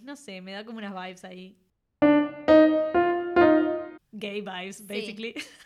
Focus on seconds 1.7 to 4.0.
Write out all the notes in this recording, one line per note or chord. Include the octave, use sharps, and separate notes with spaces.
D4
D#4
F4
F4
D#4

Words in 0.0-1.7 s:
No sé, me da como unas vibes ahí.